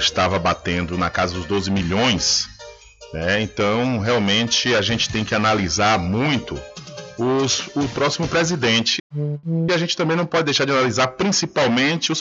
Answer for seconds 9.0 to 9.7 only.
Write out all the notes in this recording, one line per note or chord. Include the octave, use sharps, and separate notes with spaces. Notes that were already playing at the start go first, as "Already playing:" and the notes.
D3
E3